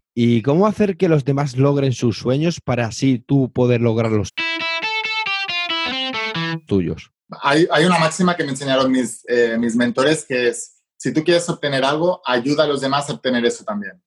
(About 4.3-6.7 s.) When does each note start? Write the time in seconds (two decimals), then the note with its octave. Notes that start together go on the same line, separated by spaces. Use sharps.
4.40 E4
4.62 E4
4.84 A4
5.05 A4
5.27 G4
5.49 F4
5.70 E4
5.86 B3
5.92 C4
6.14 A3
6.36 E3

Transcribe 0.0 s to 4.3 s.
¿Y cómo hacer que los demás logren sus sueños para así tú poder lograr los